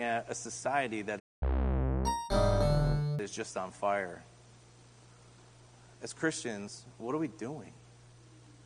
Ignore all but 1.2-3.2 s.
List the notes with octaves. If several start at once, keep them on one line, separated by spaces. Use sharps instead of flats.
C2
A#5
E1 G#2 G3
D3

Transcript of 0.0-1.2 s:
at a society that